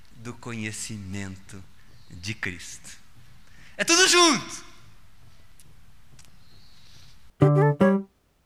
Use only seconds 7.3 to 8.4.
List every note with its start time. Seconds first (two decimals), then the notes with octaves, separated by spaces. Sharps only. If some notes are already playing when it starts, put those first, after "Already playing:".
7.41 D3 G4
7.55 G4
7.62 A4
7.81 G3 C#5